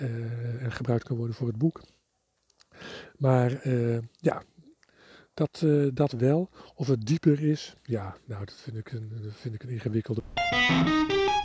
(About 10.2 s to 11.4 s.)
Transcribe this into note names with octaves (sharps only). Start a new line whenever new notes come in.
F5
B3
E3 C4
D#4
G4
G#5